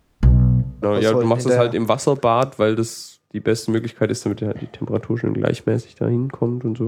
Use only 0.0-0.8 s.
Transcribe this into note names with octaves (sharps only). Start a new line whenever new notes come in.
B1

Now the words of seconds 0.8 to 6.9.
Genau, ja, du machst das hinterher. halt im Wasserbad, weil das die beste Möglichkeit ist, damit ja die Temperatur schon gleichmäßig dahin kommt und so.